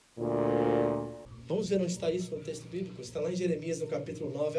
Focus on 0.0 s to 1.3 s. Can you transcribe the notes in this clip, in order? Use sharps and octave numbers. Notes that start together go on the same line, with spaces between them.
D2 A#2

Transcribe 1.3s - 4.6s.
Vamos ver onde está isso no texto bíblico? Está lá em Jeremias, no capítulo 9.